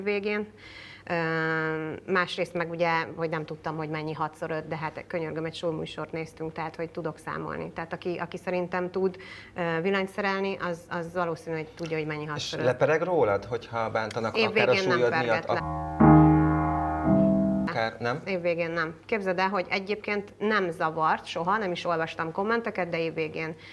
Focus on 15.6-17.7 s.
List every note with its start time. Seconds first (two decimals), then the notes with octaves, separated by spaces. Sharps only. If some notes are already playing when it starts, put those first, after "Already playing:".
Already playing: D#2
16.00 D#2 D#3 G#3
17.04 C2 C3 D#3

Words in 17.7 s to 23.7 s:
akár nem? Év végén nem. Képzeld el, hogy egyébként nem zavart soha, nem is olvastam kommenteket, de év végén,